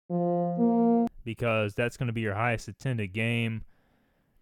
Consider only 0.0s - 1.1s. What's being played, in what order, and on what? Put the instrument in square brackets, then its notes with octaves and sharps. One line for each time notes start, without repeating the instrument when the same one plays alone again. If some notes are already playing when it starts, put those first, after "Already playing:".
[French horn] F3
A#3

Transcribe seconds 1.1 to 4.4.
because that's going to be your highest attended game